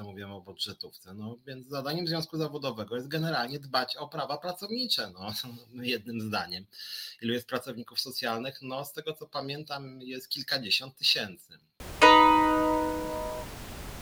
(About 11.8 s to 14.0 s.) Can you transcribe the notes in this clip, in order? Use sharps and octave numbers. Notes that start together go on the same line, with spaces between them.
D#4 B4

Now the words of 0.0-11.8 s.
mówimy o budżetówce. No więc zadaniem Związku Zawodowego jest generalnie dbać o prawa pracownicze, no jednym zdaniem. Ilu jest pracowników socjalnych? No z tego co pamiętam jest kilkadziesiąt tysięcy.